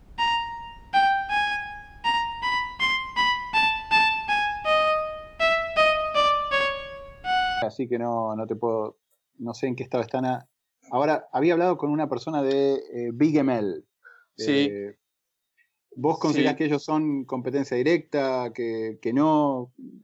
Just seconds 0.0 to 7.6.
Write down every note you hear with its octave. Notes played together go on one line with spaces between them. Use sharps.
A#5
G5
G#5
A#5
B5
C6
B5
A5
A5
G#5
D#5
E5
D#5
D5
C#5
F#5